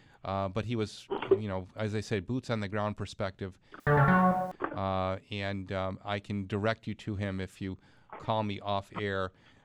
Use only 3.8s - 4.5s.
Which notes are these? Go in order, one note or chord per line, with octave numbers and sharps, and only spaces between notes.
D3
C#3
F#3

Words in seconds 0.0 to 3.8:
but he was, you know, as I say, boots on the ground perspective,